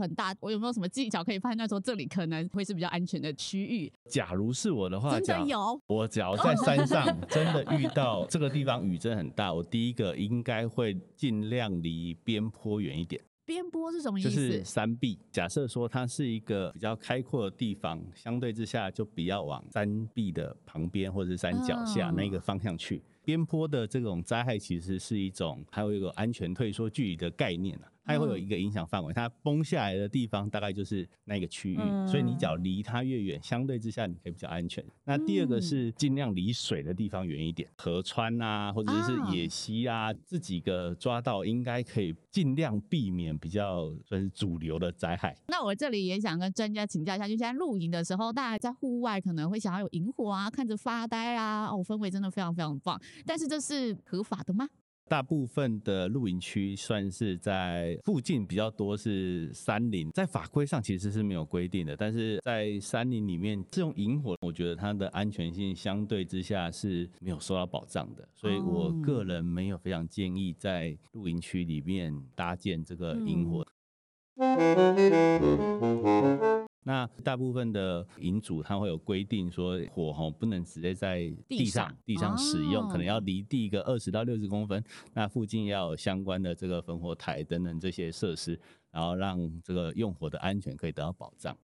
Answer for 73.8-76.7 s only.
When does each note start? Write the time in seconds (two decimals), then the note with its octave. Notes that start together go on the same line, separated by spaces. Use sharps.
74.39 C4
74.56 E3
74.75 F#3
74.95 G3
75.10 E3
75.38 D2
75.57 G#3
75.80 A#2
76.00 G#2
76.21 C#3
76.39 A3